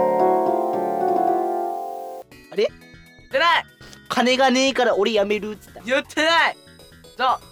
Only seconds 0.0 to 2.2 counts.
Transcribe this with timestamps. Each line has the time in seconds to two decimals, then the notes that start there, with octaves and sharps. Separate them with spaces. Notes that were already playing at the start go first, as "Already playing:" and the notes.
Already playing: D3 F#3 A3 A#4 C5
0.19 E4 F#4
0.46 F4 G4
0.73 D3 F#3 A3 G4 A4
1.01 F#4
1.08 F4
1.16 E4 F#4
1.27 F4 G4